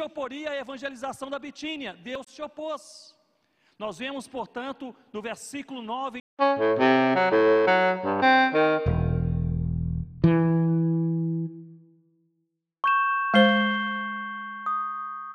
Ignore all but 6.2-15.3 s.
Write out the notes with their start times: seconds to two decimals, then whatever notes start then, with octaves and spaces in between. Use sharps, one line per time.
6.39 C#4
6.58 A2
6.78 C3
7.15 F#3
7.31 A2
7.67 F#3
8.04 G2
8.22 C4
8.54 D#3
8.86 E1
10.24 E3
12.84 C#6 G6 E7
13.34 G#3 C5 G6 C7 G7
14.66 D#6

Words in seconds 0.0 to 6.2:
oporia à evangelização da Bitínia? Deus se opôs. Nós vemos, portanto, no versículo 9